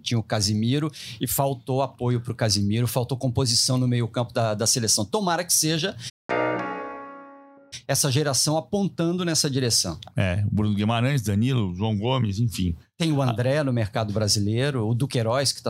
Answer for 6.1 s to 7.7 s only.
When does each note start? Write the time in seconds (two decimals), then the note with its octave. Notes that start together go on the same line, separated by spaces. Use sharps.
6.29 B1 D4 D#4 F5
6.59 C#4